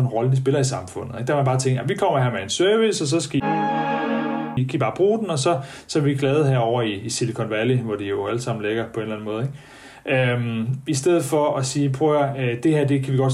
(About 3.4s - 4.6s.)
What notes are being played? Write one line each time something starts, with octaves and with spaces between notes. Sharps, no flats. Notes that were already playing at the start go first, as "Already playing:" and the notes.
Already playing: D#3 G#3 C#4 G#5
D#3 A#3 C#4